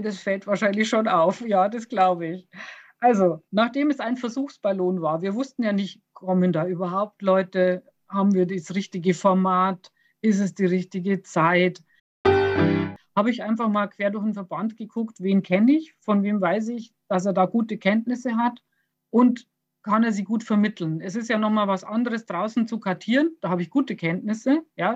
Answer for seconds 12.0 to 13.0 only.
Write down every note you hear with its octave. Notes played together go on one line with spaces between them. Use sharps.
G1 G4
G2 E3 G3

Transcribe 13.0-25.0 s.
habe ich einfach mal quer durch den Verband geguckt, wen kenne ich, von wem weiß ich, dass er da gute Kenntnisse hat und kann er sie gut vermitteln. Es ist ja nochmal was anderes, draußen zu kartieren, da habe ich gute Kenntnisse, ja,